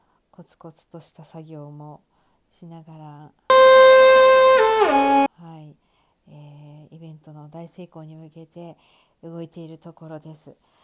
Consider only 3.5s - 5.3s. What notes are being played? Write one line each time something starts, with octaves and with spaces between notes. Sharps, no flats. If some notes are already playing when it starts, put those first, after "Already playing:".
Already playing: C5
A4
C#4